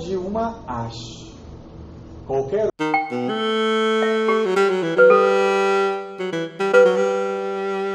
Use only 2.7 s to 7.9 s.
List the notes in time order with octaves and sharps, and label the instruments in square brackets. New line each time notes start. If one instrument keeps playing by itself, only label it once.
[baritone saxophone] D#3
[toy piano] G5
[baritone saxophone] B2
A3
[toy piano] E5
G4
[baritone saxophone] F#3
G3
F#3
E3
[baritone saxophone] F#3 [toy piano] B4
[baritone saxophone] G3 [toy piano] A4
[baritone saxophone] F#3
E3
G3
[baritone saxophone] G3 [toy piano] B4
[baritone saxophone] F#3
G3